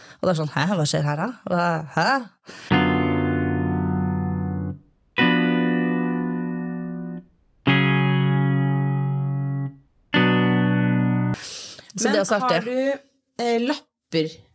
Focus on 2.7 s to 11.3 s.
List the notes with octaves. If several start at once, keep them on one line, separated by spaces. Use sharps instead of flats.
F#2 D3 F#3 B3 F4
F3 B3 D4 F#4 B4
C#3 F#3 C#4 G#4
B2 F#3 B3 D4